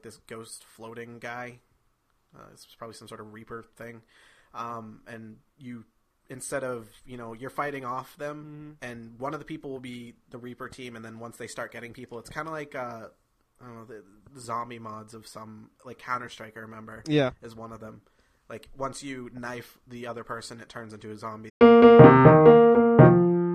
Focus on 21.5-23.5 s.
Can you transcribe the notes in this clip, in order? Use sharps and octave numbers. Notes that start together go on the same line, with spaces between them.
A#3
A#3
D#3
C3
D#3
A#3
A#3
D#3
F3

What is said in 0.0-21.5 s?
this ghost floating guy. Uh, it's probably some sort of Reaper thing, um, and you instead of you know you're fighting off them, and one of the people will be the Reaper team, and then once they start getting people, it's kind of like uh, I don't know the, the zombie mods of some like Counter Strike. I remember yeah is one of them. Like once you knife the other person, it turns into a zombie.